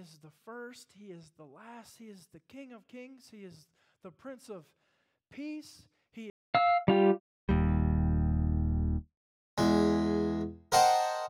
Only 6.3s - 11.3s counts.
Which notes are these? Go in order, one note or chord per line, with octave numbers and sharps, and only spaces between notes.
F5 E6
G3 F4 G4
D#1 D#2 G3
E2 G#3
A#4 C5 D#5 F#5 G5 A5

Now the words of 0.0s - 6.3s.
is the first, He is the last. He is the King of Kings. He is the Prince of Peace. He